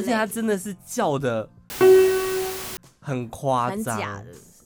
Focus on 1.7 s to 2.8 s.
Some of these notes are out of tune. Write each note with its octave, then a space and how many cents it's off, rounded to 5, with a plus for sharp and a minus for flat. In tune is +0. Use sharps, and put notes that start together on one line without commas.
F#4 +30